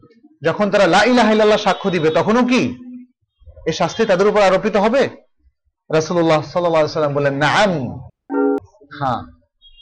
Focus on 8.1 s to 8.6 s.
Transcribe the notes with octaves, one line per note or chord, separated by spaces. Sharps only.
C#4 E4 G#4 B4